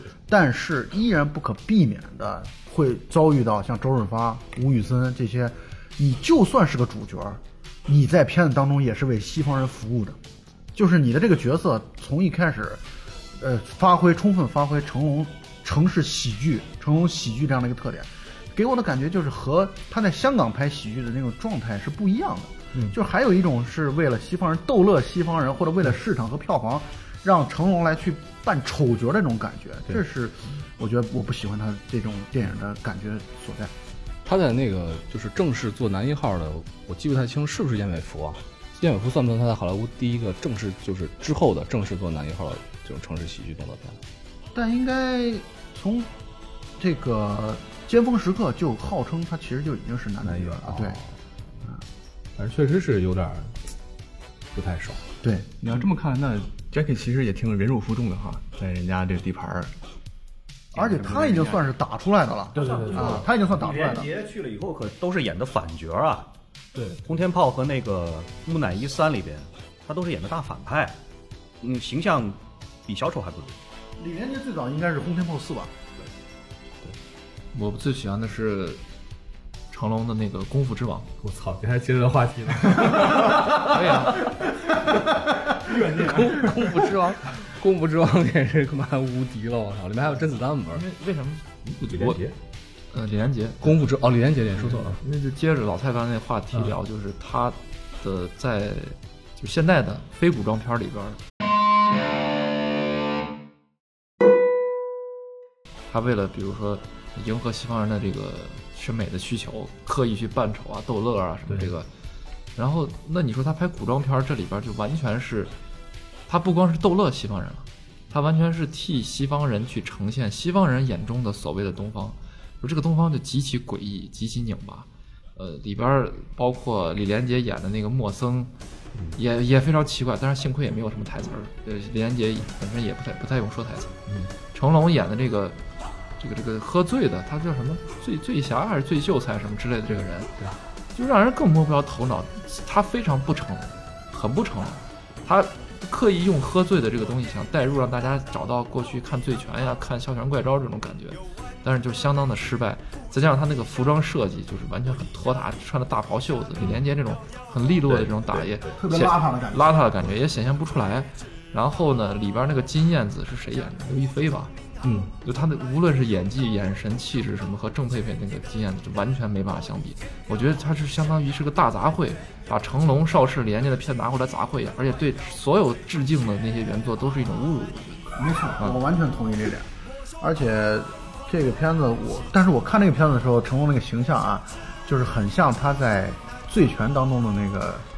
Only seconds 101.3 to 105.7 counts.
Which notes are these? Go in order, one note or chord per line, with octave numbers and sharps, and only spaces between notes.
G#3 C6
D2
B4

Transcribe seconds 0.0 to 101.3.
但是依然不可避免的会遭遇到像周润发、吴宇森这些，你就算是个主角，你在片子当中也是为西方人服务的，就是你的这个角色从一开始。呃发挥充分发挥成龙城市喜剧、成龙喜剧这样的一个特点，给我的感觉就是和他在香港拍喜剧的那种状态是不一样的。嗯，就是还有一种是为了西方人逗乐西方人，或者为了市场和票房，让成龙来去扮丑角的那种感觉，这是我觉得我不喜欢他这种电影的感觉所在。他在那个就是正式做男一号的，我记不太清是不是燕尾服啊？燕尾服算不算他在好莱坞第一个正式就是之后的正式做男一号的这种城市喜剧动作片？但应该从这个尖峰时刻就号称他其实就已经是男演员了，对反正确实是有点不太爽。对，你要这么看，那 Jackie 其实也挺忍辱负重的哈，在人家这地盘儿。而且他已经算是打出来的了，对对对啊，他已经算打出来的。杰去了以后可都是演的反角啊，对，《轰天炮》和那个《木乃伊三》里边，他都是演的大反派，嗯，形象比小丑还不如。李连杰最早应该是《轰天炮四》吧？我最喜欢的是成龙的那个《功夫之王我操，你还接着话题呢？》，可以啊，功功夫之王，功夫之王也是他妈无敌了！我操，里面还有甄子丹不是因？为为什么？李连杰，呃，李连杰，功夫之哦，李连杰，脸说错了。那就接着老蔡刚才那话题聊，就是他的在就现在的非古装片里边，